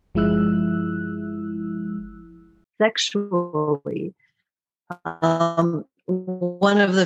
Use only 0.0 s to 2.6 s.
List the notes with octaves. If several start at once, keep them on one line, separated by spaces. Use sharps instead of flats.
G1 F3 G#3 E4 E6 F#6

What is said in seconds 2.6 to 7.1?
sexually um, one of the